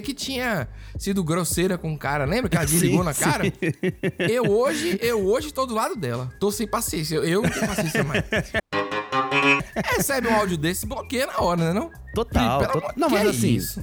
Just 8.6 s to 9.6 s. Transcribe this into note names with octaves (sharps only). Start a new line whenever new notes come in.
G2
G#2
C3
C#3
C#3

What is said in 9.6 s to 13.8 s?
Recebe um áudio desse, bloqueia na hora, né não? Total. To- Não, mas é assim, isso?